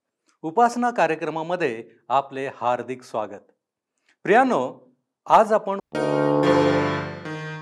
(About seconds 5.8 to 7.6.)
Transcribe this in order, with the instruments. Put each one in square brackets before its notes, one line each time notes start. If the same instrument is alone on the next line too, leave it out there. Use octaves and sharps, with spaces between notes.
[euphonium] D2 [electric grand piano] D#4 A#4
[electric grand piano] G2 D3 F3
D#3